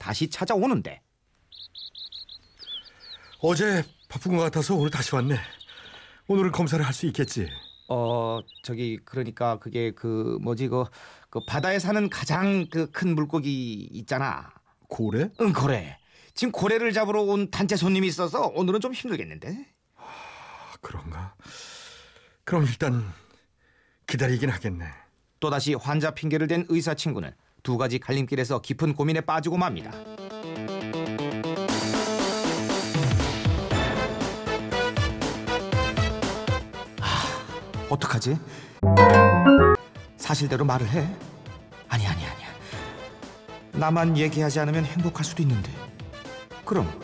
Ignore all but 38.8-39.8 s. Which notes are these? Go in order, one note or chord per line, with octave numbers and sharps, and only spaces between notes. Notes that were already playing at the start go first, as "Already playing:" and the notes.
G2 E3
F3 G#3 D#4 A#4 B4
G2 C#3 C5
F3
C#4 F6
E2 F#4 G#4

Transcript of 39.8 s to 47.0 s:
사실대로 말을 해? 아니 아니 아니야. 나만 얘기하지 않으면 행복할 수도 있는데. 그럼